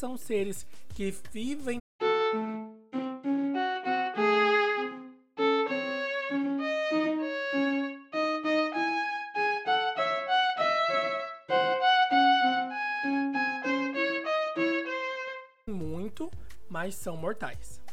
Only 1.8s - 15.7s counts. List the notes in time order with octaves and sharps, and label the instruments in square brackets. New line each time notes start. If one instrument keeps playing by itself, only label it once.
[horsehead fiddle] F#4 [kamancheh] A4
[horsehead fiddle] A3
C4
C#4
[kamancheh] F#4
[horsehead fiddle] C4 [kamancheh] F#4
[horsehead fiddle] A3 [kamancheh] G#4
[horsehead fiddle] C4
[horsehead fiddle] C#4 [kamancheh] A4
[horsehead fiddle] C4 [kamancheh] C#5
[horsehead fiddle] C#4
[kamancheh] D#5
[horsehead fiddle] D#4
[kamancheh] C#5
[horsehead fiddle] C#4
[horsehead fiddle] D#4 [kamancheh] D#5
[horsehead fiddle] D#4 [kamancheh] D#5
[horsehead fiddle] E4 [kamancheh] G#5
[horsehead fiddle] G#4 [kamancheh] G#5
[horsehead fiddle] A4 [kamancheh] F#5
[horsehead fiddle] C#5 [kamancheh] E5
[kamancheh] F#5
[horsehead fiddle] D#5 [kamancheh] E5
[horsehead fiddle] C#5
[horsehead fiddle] C5 [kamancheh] F#5
[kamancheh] F#5
[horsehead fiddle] C#4 [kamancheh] F#5
[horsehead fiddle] C4
[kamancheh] G#5
[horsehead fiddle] C#4
[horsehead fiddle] C4 [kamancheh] G#5
[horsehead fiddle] C#4 [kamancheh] C5
[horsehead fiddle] E4 [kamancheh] C#5
[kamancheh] D#5
[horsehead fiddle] E4 [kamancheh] C#5
[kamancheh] C5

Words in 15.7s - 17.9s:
muito, mas são mortais.